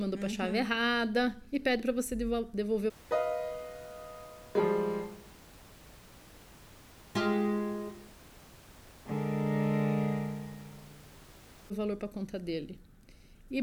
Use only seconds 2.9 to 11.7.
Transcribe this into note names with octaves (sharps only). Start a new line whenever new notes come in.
B4 D#5 F5
F3 G3 G#3
G#3 F4 G4
D3 G#3 A#4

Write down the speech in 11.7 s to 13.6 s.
o valor para conta dele. E